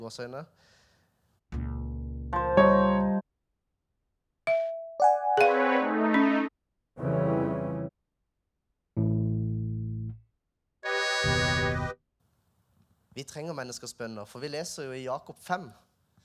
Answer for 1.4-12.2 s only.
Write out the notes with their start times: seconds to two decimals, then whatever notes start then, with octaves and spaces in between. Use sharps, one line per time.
1.52 C#2 A#2
2.33 F3 C5
2.57 G3 D#4 C#5
4.47 E5
5.00 D5 F#5 G#5
5.37 C4 G#4 B4 C#5 F5
5.78 A3 D#4
6.14 C#4
7.00 F2 C#3 E3 G3 C#4
8.97 A1 A2
10.84 G4 B4 C#5 D#5
11.24 F#1 D#2 B2